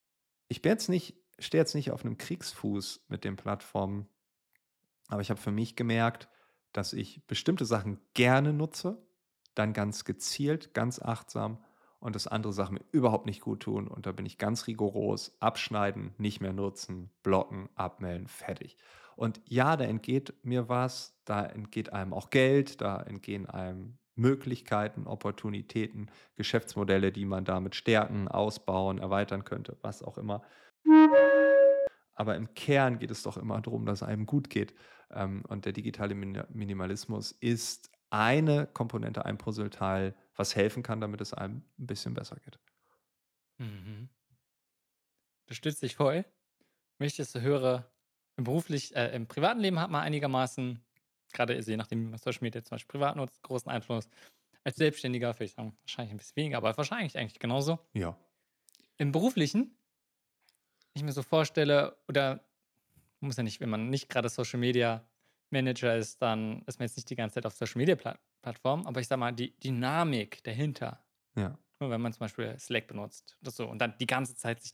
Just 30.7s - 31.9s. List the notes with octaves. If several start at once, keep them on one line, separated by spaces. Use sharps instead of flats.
D#4
C#5